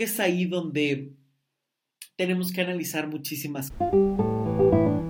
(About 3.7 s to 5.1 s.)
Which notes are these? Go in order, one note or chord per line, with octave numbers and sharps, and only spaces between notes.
F4
G3 G4
A2 A4
E3
G4
A2 E4
D4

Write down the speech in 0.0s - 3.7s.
es ahí donde tenemos que analizar muchísimas